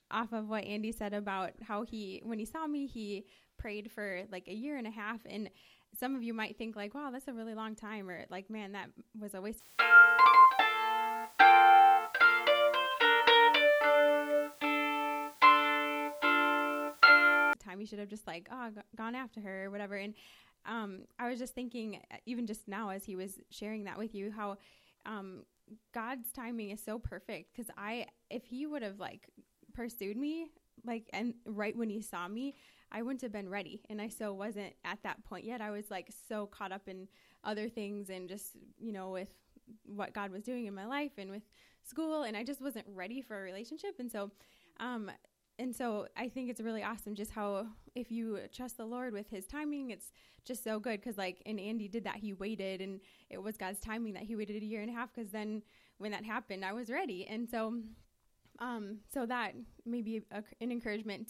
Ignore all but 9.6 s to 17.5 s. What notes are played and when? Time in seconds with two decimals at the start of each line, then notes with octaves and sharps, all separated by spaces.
9.79 A#3 F4 A4 F6
10.19 C6
10.26 D6
10.34 C6
10.51 G5
10.59 A#3 F4 A4 A5
11.39 A#3 F4 A4 G5
12.14 G5
12.20 A#3 F4 A4 F5
12.47 D5
12.74 C5
13.00 D4 A4 A#4
13.27 A#4
13.54 D5
13.81 D4 A4
14.61 D4 A4
15.42 D4 A4 C6
16.22 D4 F4 A4
17.03 D4 F4 A4 F6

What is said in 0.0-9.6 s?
off of what Andy said about how he, when he saw me, he prayed for like a year and a half. And some of you might think like, wow, that's a really long time, or like, man, that was a waste